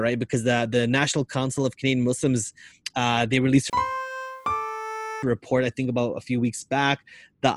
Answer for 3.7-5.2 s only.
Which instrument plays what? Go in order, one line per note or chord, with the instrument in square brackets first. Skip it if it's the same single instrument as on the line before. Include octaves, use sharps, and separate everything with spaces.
[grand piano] B5
[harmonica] C5 [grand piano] C6
[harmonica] A4 [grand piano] D6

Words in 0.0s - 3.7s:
right? Because the the national council of canadian muslims uh, they released